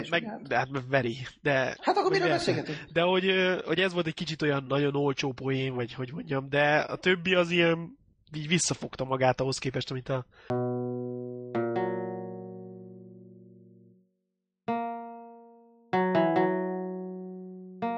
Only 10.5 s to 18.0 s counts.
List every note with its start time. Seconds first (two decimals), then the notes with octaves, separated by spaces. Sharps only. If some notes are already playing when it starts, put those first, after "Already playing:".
Already playing: B2
11.55 A#2
11.76 F#3
14.68 A#3
15.93 F#3
16.15 E3
16.36 F#3
17.82 A#3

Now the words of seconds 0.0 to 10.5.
Hát meg, de hát veri. De, hát akkor miről beszélgetünk? De hogy, hogy ez volt egy kicsit olyan nagyon olcsó poén, vagy hogy mondjam, de a többi az ilyen így visszafogta magát ahhoz képest, amit a